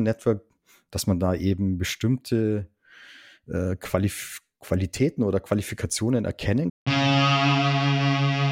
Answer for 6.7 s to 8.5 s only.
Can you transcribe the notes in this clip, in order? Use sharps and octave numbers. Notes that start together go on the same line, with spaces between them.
C#3